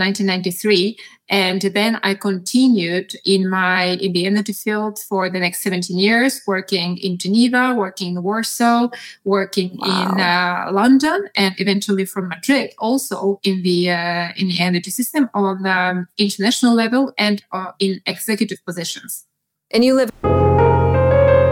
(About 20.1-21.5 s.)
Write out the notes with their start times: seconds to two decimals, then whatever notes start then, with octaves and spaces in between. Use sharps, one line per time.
20.23 F1 F2 C3 E3 G#4
20.58 A#4
20.94 C5
21.11 C#5
21.28 C5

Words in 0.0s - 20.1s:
1993. And then I continued in my, in the energy field for the next 17 years, working in Geneva, working in Warsaw, working wow. in uh, London, and eventually from Madrid, also in the, uh, in the energy system on um, international level and uh, in executive positions. And you live